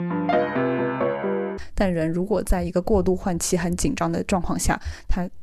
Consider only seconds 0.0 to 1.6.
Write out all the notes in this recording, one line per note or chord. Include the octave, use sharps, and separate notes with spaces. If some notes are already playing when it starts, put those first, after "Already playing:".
Already playing: F3
G2
F5
C#2 D#5
C3
C#2
C#2 C#5
G3